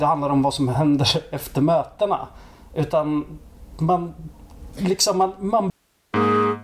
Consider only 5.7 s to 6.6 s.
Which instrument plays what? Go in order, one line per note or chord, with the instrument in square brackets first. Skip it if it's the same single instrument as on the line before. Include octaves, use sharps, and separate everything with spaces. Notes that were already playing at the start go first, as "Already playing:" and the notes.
[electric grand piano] G#2 A#3 [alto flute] G#4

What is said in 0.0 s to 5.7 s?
det handlar om vad som händer efter mötena. Utan man, liksom, man, man